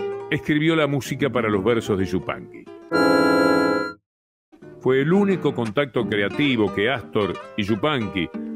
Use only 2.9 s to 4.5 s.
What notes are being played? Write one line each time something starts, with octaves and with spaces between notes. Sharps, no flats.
F2 G#2 E3 C#4 E4 F6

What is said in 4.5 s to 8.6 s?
Fue el único contacto creativo que Astor y Yupanqui